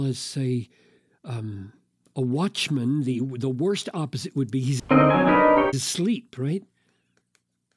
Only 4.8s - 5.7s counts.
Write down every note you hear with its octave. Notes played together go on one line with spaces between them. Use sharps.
D3 C4 D#4 A#4 D#5
F#3 G#5
D4 D#4 A#4 B4 D#5
G4 C#5 G5